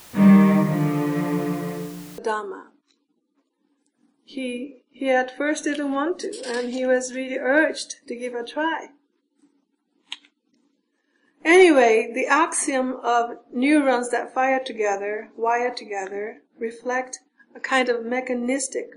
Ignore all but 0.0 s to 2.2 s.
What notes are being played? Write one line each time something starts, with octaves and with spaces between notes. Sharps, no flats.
D#3 G3
D3 F3